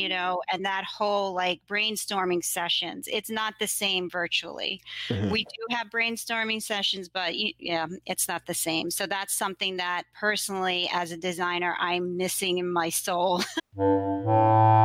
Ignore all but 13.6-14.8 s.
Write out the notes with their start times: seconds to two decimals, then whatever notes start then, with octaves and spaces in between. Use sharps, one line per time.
13.75 G2
14.21 A2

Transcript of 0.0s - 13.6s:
you know, and that whole like brainstorming sessions. It's not the same virtually. Mhm. We do have brainstorming sessions, but yeah, it's not the same. So that's something that personally, as a designer, I'm missing in my soul.